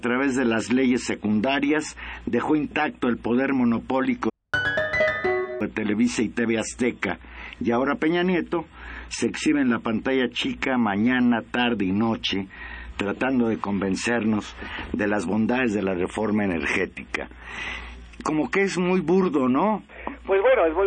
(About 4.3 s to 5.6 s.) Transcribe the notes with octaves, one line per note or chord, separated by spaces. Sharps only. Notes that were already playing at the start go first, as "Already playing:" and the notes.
F#6
G#6
D#5 A6
B6
D#5
A6
F#4 B6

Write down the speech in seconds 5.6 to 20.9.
de Televisa y TV Azteca. Y ahora Peña Nieto se exhibe en la pantalla chica mañana, tarde y noche tratando de convencernos de las bondades de la reforma energética. Como que es muy burdo, ¿no? Pues bueno, es muy